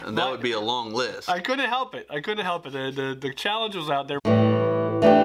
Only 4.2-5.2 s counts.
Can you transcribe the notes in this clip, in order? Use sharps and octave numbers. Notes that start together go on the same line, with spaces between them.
A2 E3 G3
E3 A3 D4 G4